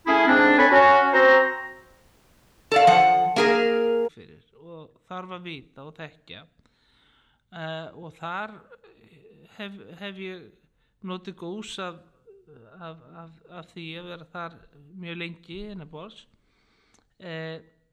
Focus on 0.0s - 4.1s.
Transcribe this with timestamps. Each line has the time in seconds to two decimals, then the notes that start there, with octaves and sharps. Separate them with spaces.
0.07 A3 C#4 E4 G#4
0.27 G#2 C4 D4
0.58 A4 C#5 G#5 A5 B5
0.71 C#4 F#4
1.13 C4 F#4 C5 A#5
2.72 A4 D5 F5
2.87 F3 F#5
3.36 A#3 G#4 A#4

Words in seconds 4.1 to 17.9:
fyrir og þarf að vita og þekkja. Uh, og þar hef, hef ég notið góðs af, af, af, því að vera þar mjög lengi innan bórs uh,